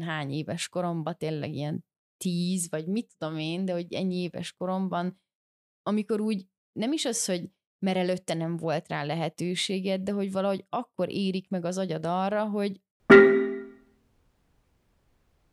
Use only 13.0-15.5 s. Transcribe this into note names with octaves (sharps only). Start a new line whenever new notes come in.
A3 C4 G4 F6 A#6 B6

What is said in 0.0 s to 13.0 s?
hány éves koromban, tényleg ilyen tíz, vagy mit tudom én, de hogy ennyi éves koromban, amikor úgy nem is az, hogy mert előtte nem volt rá lehetőséged, de hogy valahogy akkor érik meg az agyad arra, hogy